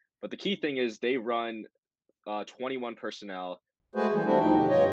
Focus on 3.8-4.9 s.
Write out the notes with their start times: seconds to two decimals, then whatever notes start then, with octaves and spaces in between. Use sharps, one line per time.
3.95 G#3 A3 F#4 G#4 B4 C5
4.12 E3 G3
4.25 G3 A3 C4 D4 E4 F#4
4.40 E2 B2 F3 D#4 G5
4.56 D3 G4
4.69 G2 F4 C#5 D#5 G5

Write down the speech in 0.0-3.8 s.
But the key thing is they run uh, 21 personnel